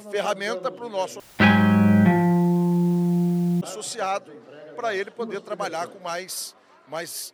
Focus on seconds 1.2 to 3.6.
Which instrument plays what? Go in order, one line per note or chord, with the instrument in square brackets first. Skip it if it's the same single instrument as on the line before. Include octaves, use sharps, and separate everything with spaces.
[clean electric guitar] G#2 F#3 G4 A#4 G#5
F3